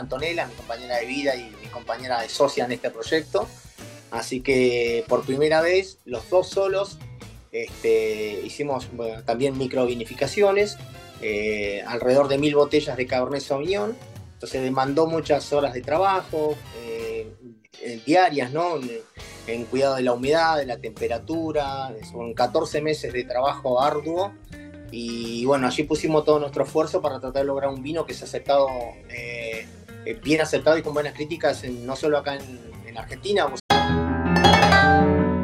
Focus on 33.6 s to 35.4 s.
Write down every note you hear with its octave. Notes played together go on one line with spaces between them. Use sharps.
E2 G#4 G#5
E2
C3
F3
A5
F2 G#4 G#5
A4 A5
F2 G#4 G#5
G4 G5
D3
F#3
B3